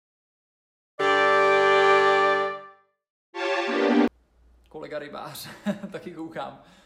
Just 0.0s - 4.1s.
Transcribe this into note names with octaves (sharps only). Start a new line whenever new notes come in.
G2 D3 G4 D5
F4 G4 C#5 A5
A#3 B3 D4 G4